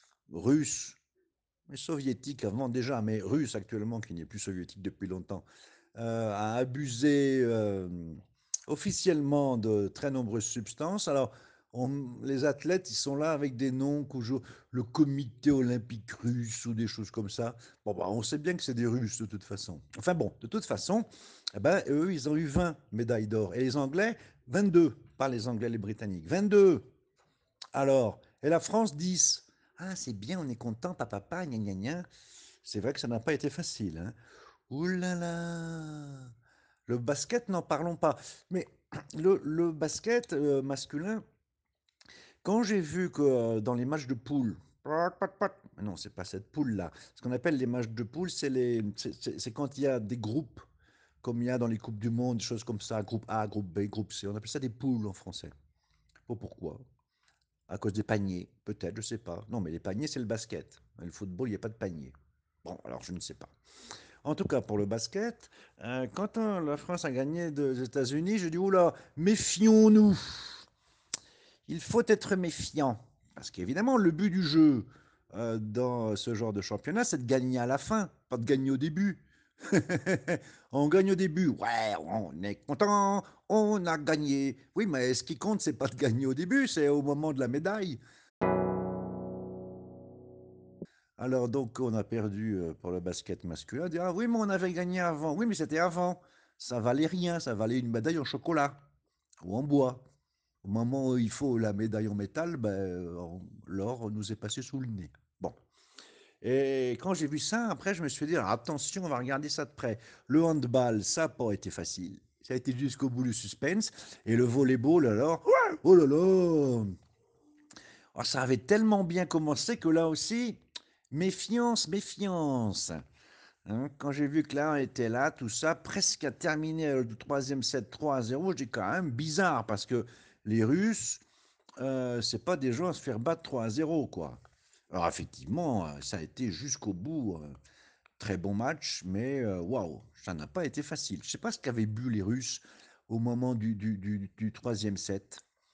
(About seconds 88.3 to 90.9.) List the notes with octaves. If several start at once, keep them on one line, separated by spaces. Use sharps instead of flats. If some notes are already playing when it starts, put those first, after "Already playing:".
B1 F#2 E3 B4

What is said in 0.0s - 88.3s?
russe, soviétique avant déjà, mais russe actuellement, qui n'est plus soviétique depuis longtemps, euh, a abusé euh, officiellement de très nombreuses substances. Alors, les athlètes, ils sont là avec des noms le comité olympique russe ou des choses comme ça. Bon, bah, on sait bien que c'est des Russes de toute façon. Enfin bon, de toute façon, eh ben, eux, ils ont eu 20 médailles d'or. Et les Anglais, 22. Pas les Anglais, les Britanniques. 22. Alors, et la France, 10. Ah, c'est bien, on est content, papa, papa, gna gna. C'est vrai que ça n'a pas été facile. Hein. Ouh là là Le basket, n'en parlons pas. Mais le, basket euh, masculin, quand j'ai vu que euh, dans les matchs de poule, non, c'est pas cette poule-là. Ce qu'on appelle les matchs de poule, c'est quand il y a des groupes, comme il y a dans les coupes du monde, des choses comme ça, groupe A, groupe B, groupe C. On appelle ça des poules en français. Pourquoi. À cause des paniers, peut-être, je sais pas. Non, mais les paniers, c'est le basket. Le football, il n'y a pas de panier. Bon, alors je ne sais pas. En tout cas, pour le basket, euh, quand euh, la France a gagné des États-Unis, je dis oula, méfions-nous il faut être méfiant. Parce qu'évidemment, le but du jeu euh, dans ce genre de championnat, c'est de gagner à la fin, pas de gagner au début. on gagne au début, ouais, on est content, on a gagné. Oui, mais ce qui compte, c'est pas de gagner au début, c'est au moment de la médaille.